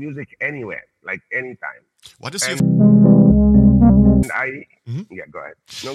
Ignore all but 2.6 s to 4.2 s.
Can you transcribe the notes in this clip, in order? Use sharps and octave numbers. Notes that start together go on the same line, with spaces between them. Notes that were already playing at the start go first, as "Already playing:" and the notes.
Already playing: C3 E3 G3 C4
C3 G#3
E3 G3 C4
C#2
C3 G3 C4
C#2 A#3
G3
G#3
G3 C4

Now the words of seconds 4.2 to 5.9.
your? I, mm-hmm. yeah, go ahead. No,